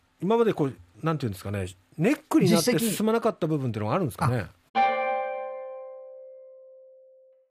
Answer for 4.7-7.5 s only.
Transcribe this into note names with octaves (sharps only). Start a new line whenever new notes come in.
C5 D5 G5 C6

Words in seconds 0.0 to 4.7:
今までこう、なんていうんですかね、ネックになって進まなかった部分っていうのがあるんですかね？